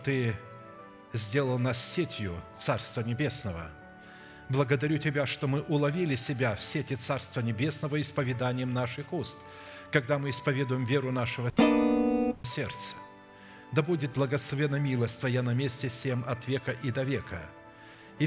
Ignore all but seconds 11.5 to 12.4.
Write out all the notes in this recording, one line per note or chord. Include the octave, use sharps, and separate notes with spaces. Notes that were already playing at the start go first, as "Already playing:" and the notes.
A#3 B3 D4 D#5